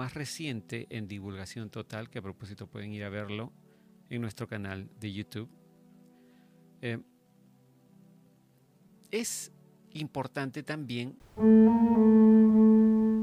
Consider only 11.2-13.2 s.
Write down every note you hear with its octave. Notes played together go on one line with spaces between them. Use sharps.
A3
A#3
A3
A3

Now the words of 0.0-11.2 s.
más reciente en divulgación total, que a propósito pueden ir a verlo en nuestro canal de YouTube eh, es importante también